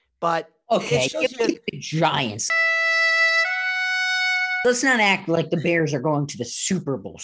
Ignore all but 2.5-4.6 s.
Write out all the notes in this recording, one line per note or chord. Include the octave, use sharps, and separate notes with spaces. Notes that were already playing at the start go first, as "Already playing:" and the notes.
Already playing: E5
F#5